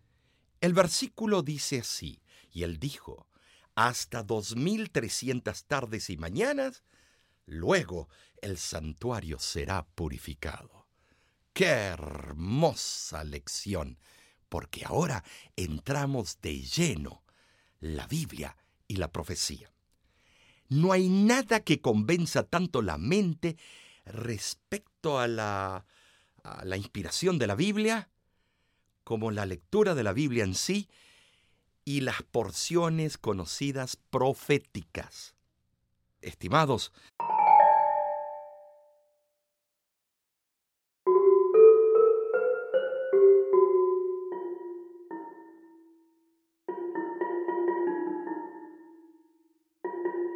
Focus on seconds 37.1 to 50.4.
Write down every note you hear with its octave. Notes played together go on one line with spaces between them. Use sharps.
A#5
A5
G#5
G5 A5
D5 E5
F#4
G4
A4
A#4
B4
C5
G4
F#4
F4
E4
F4
E4
F4
F4
F4
D#4
D#4
E4
F4
F4